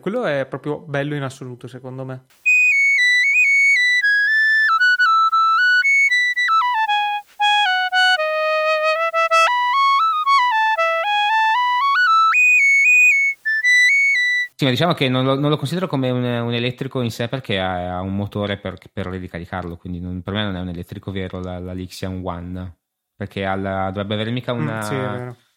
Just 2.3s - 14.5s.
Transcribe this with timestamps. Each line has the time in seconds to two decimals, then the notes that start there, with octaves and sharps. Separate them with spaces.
2.46 D#7
2.72 C#7
2.98 B6
3.24 C#7
3.34 D#7
3.44 C#7
3.76 B6
4.03 G#6
4.28 A6
4.69 E6
4.80 F#6
4.99 F#6
5.06 E6
5.32 E6
5.58 F#6
5.84 C#7
6.10 B6
6.36 B6
6.48 E6
6.61 B5
6.74 A5
6.88 G#5
7.40 G#5
7.66 F#5
7.92 F#5
8.18 D#5
8.96 E5
9.13 E5
9.30 E5
9.47 B5
9.74 C#6
10.00 E6
10.13 D#6
10.25 C#6
10.39 B5
10.52 A5
10.77 E5
11.04 G#5
11.30 A5
11.55 B5
11.81 C#6
11.95 F#6
12.07 E6
12.33 D#7
12.59 C#7
12.85 D#7
13.11 C#7
13.46 A6
13.63 B6
13.89 C#7
14.15 B6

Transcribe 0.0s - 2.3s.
Quello è proprio bello in assoluto, secondo me.